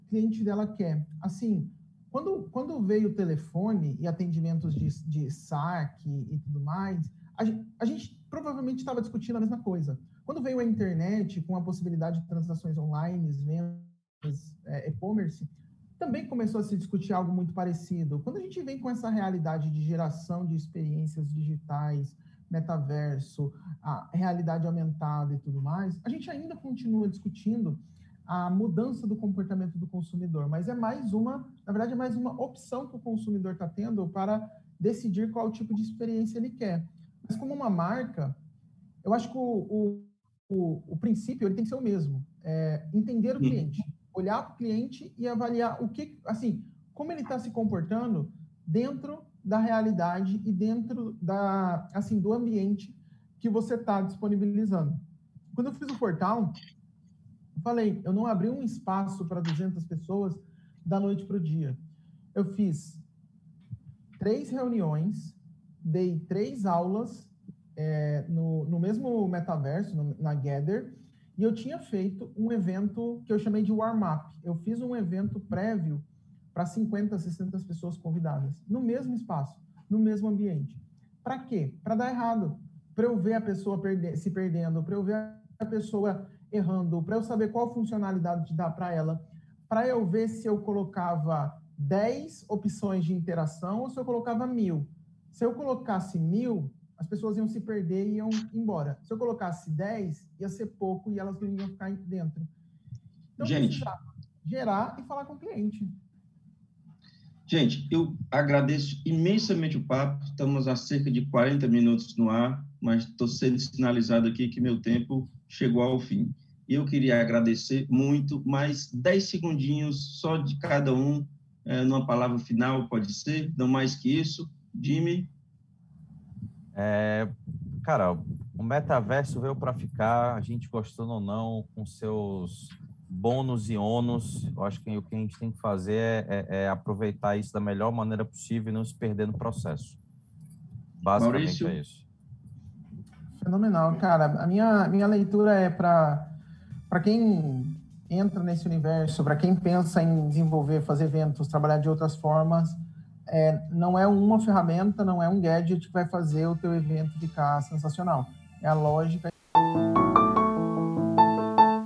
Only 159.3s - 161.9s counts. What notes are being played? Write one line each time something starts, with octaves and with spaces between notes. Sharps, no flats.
E3 A5
A2
B1 C#6
A3 D6
A3 C#6
E3
E3
A2
A3 A5
A3
A3 A5